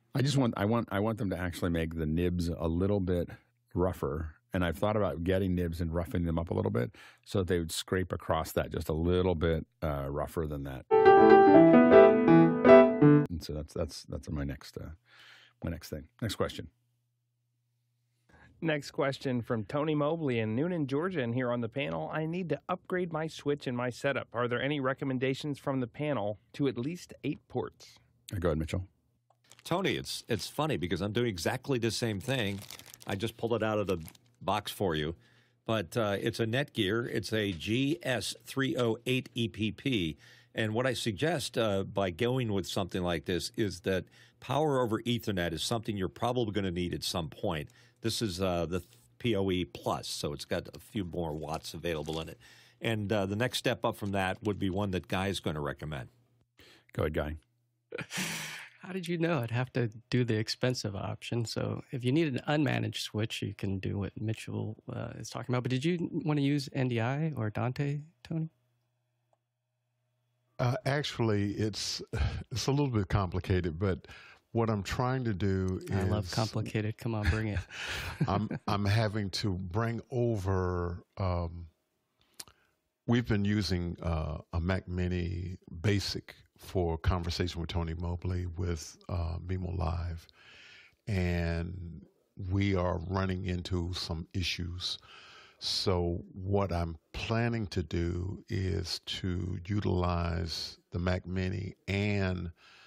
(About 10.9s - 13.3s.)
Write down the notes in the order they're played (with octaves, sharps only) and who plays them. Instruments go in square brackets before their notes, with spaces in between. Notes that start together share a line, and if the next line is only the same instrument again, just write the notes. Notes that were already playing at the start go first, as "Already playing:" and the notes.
Already playing: [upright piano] G4 A4
G4
[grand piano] A3 E4
[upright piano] G4
D4
[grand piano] E3 [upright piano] E4
[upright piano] B3
[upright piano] A3 [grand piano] B3 G4 E5
[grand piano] E3
B3 G4 E5
D3